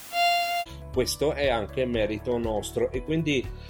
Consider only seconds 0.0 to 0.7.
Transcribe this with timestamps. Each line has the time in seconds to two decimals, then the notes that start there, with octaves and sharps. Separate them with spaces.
0.13 F5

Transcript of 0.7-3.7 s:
questo è anche merito nostro e quindi